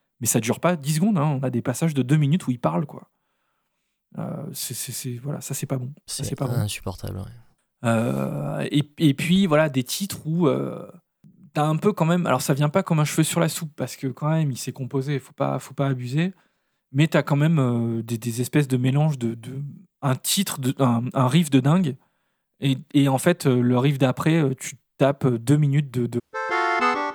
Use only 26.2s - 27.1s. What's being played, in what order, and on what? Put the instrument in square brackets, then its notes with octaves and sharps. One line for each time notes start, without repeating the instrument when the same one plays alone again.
[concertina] A4 C5
F4 F#4 A4 F5 C6
B3 G#4 F#5 A5 C6 E6
D4 G4 C#6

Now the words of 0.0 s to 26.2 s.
Mais ça dure pas 10 secondes, hein. on a des passages de 2 minutes où il parle, quoi. Euh, c'est- voilà, ça c'est pas bon. C'est bon. insupportable. ouais. Euh, et, et puis voilà des titres où t'as un peu quand même. Alors ça vient pas comme un cheveu sur la soupe parce que quand même il s'est composé, faut pas, faut pas abuser. Mais t'as quand même des, des espèces de mélanges de, de un titre, de, un, un riff de dingue. Et, et en fait euh, le riff d'après, euh, tu tapes deux minutes de, de